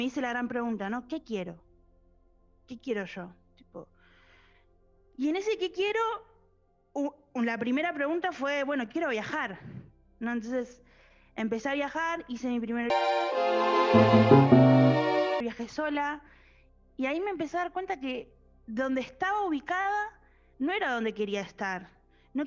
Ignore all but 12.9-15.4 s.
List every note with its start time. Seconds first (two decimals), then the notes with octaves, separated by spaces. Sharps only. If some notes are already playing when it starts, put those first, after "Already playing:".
Already playing: F4 A#4 D5 G5
13.35 A3 C4 F4 G#4 C5
13.93 A2
14.13 A2
14.31 C#3
14.51 C3 D#4 F#4 A#4 D5